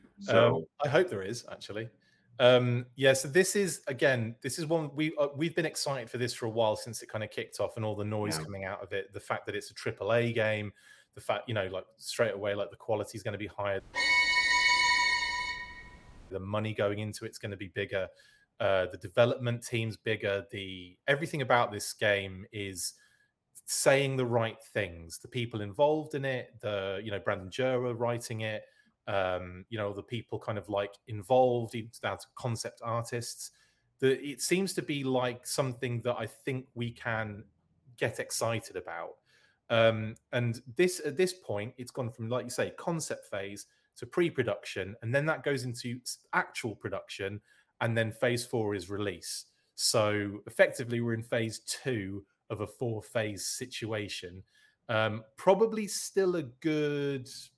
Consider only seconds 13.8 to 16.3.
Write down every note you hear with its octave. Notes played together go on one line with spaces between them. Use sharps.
B5 A#6 C#7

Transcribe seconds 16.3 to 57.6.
the money going into it's going to be bigger uh, the development team's bigger the everything about this game is saying the right things. The people involved in it the you know brandon Jerwa writing it um, you know the people kind of like involved down to concept artists. The, it seems to be like something that i think we can get excited about um, and this at this point, it's gone from like you say, concept phase to pre-production, and then that goes into actual production, and then phase four is release. So effectively, we're in phase two of a four-phase situation. Um, probably still a good